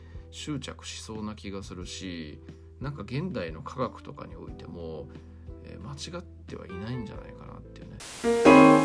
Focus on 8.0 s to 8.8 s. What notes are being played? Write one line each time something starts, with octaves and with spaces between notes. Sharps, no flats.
A#3
D#3 C4 G#4 C#5 B5 D#7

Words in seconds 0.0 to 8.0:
執着しそうな気がするしなんか現代の科学とかにおいても、えー、間違ってはいないんじゃないかなっていうね。